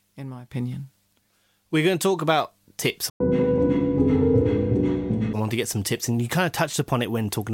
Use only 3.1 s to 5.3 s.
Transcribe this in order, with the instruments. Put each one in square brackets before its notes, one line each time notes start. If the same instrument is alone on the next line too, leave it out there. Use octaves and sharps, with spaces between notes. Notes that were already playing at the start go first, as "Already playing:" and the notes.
[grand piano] E1 E2 C3 D#3 F#3 B4
B4
F#1 F#2 D3 F3 B4
G1 F2 C3 D#3 G#4
A4
A#4
A#1 G#2 F3 B4
A#1 A#2 F#3
A2 E3